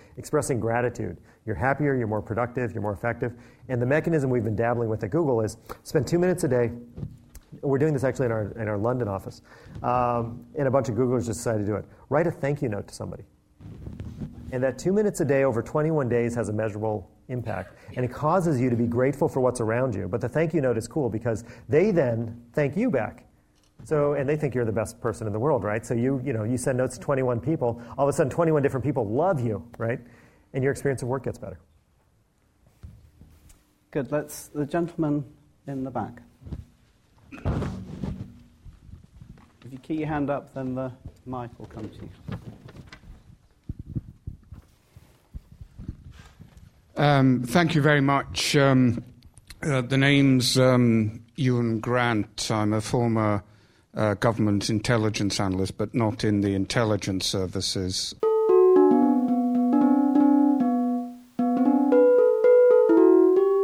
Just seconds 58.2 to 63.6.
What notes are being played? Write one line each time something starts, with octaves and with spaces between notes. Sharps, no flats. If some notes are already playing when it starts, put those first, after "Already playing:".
A4
F#4
D4
B3
C4
B3
B3
D4
C4
D4
C4
B3
B3
C4
D4
B4
A4
B4
A4
E4
F#4
G4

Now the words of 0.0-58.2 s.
expressing gratitude, you're happier, you're more productive, you're more effective. And the mechanism we've been dabbling with at Google is spend two minutes a day we're doing this actually in our, in our London office. Um, and a bunch of Googlers just decided to do it. Write a thank you note to somebody. And that two minutes a day over 21 days has a measurable impact. And it causes you to be grateful for what's around you. But the thank you note is cool because they then thank you back. So, and they think you're the best person in the world, right? So you, you know, you send notes to 21 people. All of a sudden, 21 different people love you, right? And your experience of work gets better. Good. Let's the gentleman in the back. If you keep your hand up, then the mic will come to you. Um, thank you very much. Um, uh, the name's um, Ewan Grant. I'm a former uh, government intelligence analyst, but not in the intelligence services.